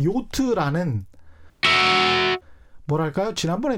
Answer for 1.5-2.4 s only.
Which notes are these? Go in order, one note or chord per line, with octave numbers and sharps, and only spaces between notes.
F#4 E5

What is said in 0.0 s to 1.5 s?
요트라는